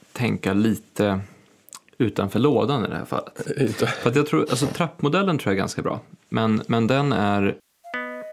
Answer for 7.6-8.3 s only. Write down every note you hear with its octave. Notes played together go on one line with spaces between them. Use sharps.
F5
B3 D#5